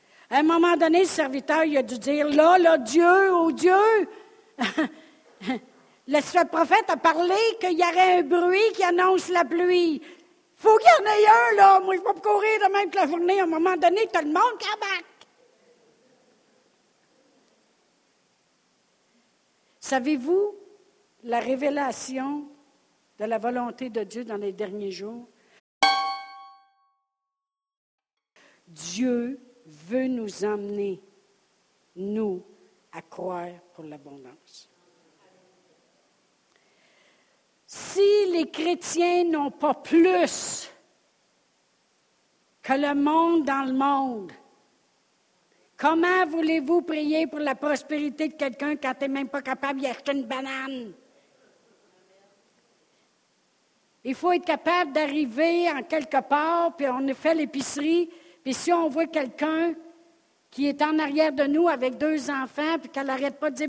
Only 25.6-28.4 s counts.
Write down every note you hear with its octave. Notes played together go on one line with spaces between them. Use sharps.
G5 C#6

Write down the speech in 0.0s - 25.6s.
À un moment donné, le serviteur il a dû dire, là, là, Dieu, oh Dieu, le prophète a parlé qu'il y aurait un bruit qui annonce la pluie. faut qu'il y en ait un, là. Moi, je vais pas courir de même que la journée. À un moment donné, tout le monde cabac. Savez-vous la révélation de la volonté de Dieu dans les derniers jours?